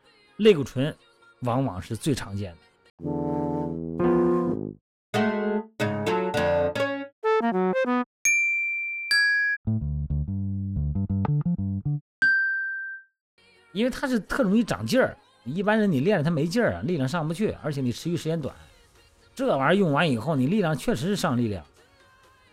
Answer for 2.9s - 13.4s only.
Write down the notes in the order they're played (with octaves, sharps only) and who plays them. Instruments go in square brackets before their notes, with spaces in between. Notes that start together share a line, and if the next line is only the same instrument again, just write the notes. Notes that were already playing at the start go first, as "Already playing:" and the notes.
[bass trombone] E2 [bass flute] D3
[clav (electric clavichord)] F3 B3 [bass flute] F4
[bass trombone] G#1
[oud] G#3 A3 F#4
G#2 C#3 D#4
F#3 F4 A4
F2 D3
C#4 C#5
[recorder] A4
A#3
F#3
C5
B3
[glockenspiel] D7
G#6
[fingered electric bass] A2
D2
D2
G2
D2
G2
G2
D3
F3
G2
D3
[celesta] G6